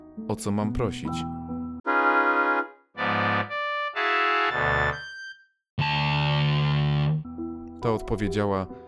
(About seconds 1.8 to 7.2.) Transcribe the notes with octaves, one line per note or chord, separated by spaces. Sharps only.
C#4 D#4 F4 G#4 B4
G#2 F3 B3 D5
D5
E4 F#4 G#4 E5 F5 A5
D2 B2 A6
G6
D2 A5